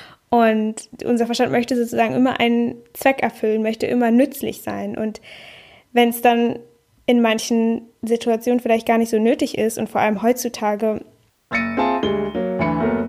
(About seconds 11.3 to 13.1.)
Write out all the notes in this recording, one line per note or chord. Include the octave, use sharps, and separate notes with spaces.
F#1 E6 A6 A#6 C#7 D#7
C4 F4 G#4 E5 G#5 A5
D2 G3 G#3 G7
F#3 A#3
D2 D3 E3 B5 C#7
F#1 F#3 A3 B3 A#4